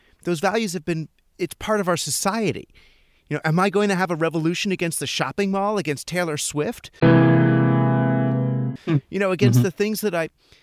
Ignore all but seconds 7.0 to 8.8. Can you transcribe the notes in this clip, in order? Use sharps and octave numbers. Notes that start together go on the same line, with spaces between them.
C3 E3 G#3 A#3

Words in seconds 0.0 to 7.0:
those values have been it's part of our society. You know, am I going to have a revolution against the shopping mall, against Taylor Swift?